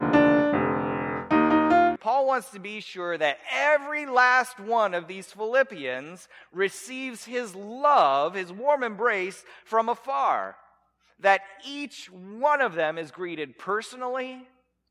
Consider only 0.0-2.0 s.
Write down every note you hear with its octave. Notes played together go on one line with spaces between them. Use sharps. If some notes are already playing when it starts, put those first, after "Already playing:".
Already playing: F1 D#2 D3 F3
D4
F1 F2 D3
D#2 D#3 D#4
D#4
F4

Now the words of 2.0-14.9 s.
Paul wants to be sure that every last one of these Philippians receives his love, his warm embrace from afar. That each one of them is greeted personally